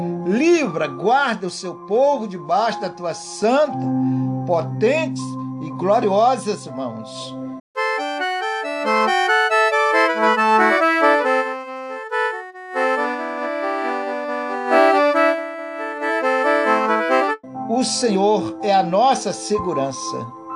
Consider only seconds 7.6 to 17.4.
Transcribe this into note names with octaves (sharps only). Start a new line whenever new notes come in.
A4 C5 C6
D4 G5 G6
F#4 F#5 F#6
A4 G5 G6
D4 E5 E6
A3 C5 C6
F#4 G5 G6
A4 F#5 F#6
A4 E5 E6
A4 D5 D6
E4 C5 C6
B4 B5
A3
B4 B5
A3 A4 A5
E4 F#4 F#5
D5
E4 E5
D4 A4 D5
B4
C4 A4 C5
C4
C4
A4
A4 B4
F#4
F#4
C4 A4 C5
B3 D4 D5
E4
E4
G4
B3
B3
B3
G4
D4 E4 E5
D4 D5
D4 E4 E5
D4
D4
A4
E4 A4 E5
C4 A4 C5
D4 E4 D5
A3 C4 C5
E4 B4
B4
C4 G4 C5
D4 D5
A4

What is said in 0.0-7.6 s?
livra, guarda o seu povo debaixo da tua santa, potente e gloriosas mãos.